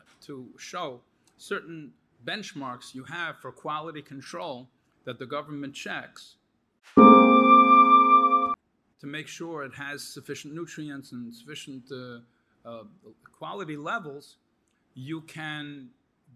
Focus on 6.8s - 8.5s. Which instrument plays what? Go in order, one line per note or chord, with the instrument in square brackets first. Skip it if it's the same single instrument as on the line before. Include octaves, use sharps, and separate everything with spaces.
[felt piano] G#3 A#3 C4 [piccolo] D6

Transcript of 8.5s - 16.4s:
to make sure it has sufficient nutrients and sufficient uh, uh, quality levels, you can